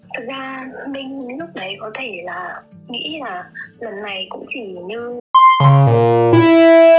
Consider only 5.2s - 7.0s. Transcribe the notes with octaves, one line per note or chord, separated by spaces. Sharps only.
C6
C#3
A#2
E4